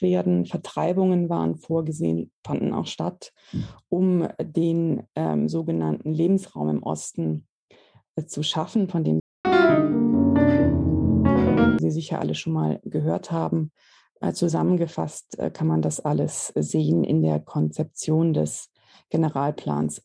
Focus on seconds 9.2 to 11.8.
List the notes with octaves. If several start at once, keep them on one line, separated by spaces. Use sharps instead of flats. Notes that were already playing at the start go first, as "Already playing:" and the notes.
G3 F#4
F4
E4
D3 D#4
A#3
F#2
C3 D4
E2
D#3
F1
F#3 C#4
B3
D#3 B3
A#3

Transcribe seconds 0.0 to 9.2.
werden. Vertreibungen waren vorgesehen, fanden auch statt, um den ähm, sogenannten Lebensraum im Osten äh, zu schaffen, von dem